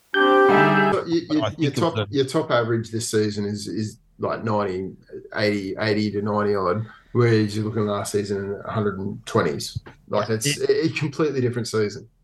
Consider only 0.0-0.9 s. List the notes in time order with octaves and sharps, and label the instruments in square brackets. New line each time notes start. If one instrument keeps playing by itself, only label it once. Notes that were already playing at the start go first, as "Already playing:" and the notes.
[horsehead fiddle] C4 D4 [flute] G4 [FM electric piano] G6
[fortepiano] D3 G3 D#4 [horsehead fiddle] G#4 E5